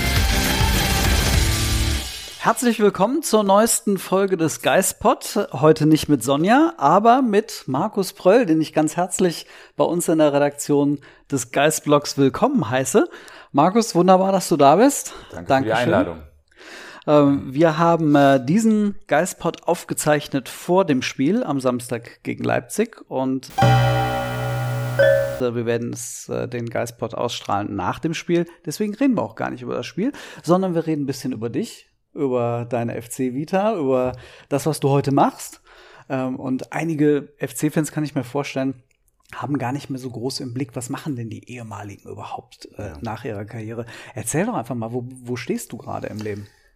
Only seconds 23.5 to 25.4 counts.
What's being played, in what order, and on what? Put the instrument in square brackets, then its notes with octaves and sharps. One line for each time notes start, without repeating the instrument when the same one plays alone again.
[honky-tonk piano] B1 G5
[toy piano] C#5 D#5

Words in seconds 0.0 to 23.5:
Herzlich willkommen zur neuesten Folge des Geistpod. Heute nicht mit Sonja, aber mit Markus Pröll, den ich ganz herzlich bei uns in der Redaktion des Geistblogs willkommen heiße. Markus, wunderbar, dass du da bist. Danke Dankeschön. für die Einladung. Ähm, wir haben äh, diesen Geistpod aufgezeichnet vor dem Spiel am Samstag gegen Leipzig und